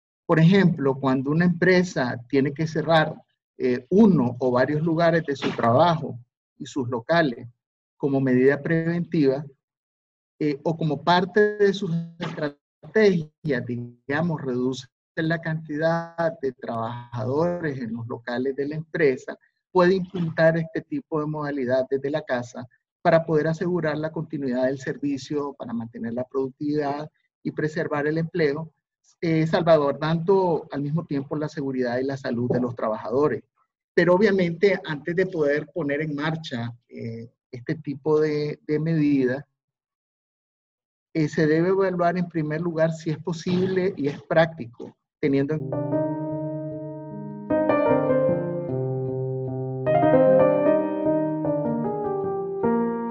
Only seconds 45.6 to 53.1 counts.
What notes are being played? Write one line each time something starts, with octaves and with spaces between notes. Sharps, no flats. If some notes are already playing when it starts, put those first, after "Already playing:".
Already playing: C3 D#3
D4 D5
D3 D#4 D#5
D3
D3
G#3
C4 D#4 D#5
D4 D5
A#4
D3 C4 C5
C4 C5
F3
C3
C3
C3
D#3 D#5
F5
D#4 D#5
C4 C5
G3
D4 D5
G3 D#4 D#5
D#3 D#4 D#5
D3 D4 D5
A#3 A#4
D3 G#4
G4
F3 G4
F3 A#3 A#4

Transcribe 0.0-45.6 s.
Por ejemplo, cuando una empresa tiene que cerrar eh, uno o varios lugares de su trabajo y sus locales como medida preventiva eh, o como parte de sus estrategias, digamos, reduce la cantidad de trabajadores en los locales de la empresa, puede implementar este tipo de modalidad desde la casa para poder asegurar la continuidad del servicio, para mantener la productividad y preservar el empleo, eh, salvaguardando al mismo tiempo la seguridad y la salud de los trabajadores. Pero obviamente antes de poder poner en marcha eh, este tipo de, de medidas, eh, se debe evaluar en primer lugar si es posible y es práctico, teniendo en